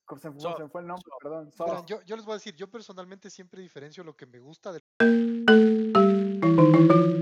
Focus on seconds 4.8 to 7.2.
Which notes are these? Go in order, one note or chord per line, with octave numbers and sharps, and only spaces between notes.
A#3 A#4
A3 A4
G3 G4
E3 E4
D#3 D#4
E3 E4
F3 F4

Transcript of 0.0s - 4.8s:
se, fue el nombre, perdón. yo, yo, les voy a decir, yo personalmente siempre diferencio lo que me gusta de